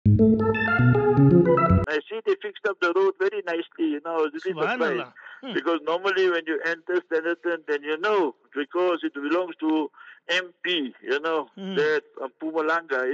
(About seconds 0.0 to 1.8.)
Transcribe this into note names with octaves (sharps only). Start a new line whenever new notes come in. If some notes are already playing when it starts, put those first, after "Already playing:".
G#2
A3
A4
A5
F5
B2
G#4
C#3
F3
B4
E5
F#2